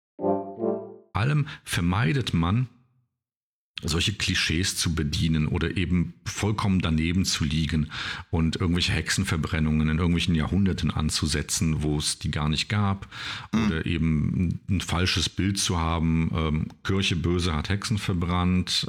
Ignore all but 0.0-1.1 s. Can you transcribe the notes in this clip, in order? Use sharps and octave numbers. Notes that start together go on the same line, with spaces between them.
G2 F3 D4 G4
A2 G3 F4 A4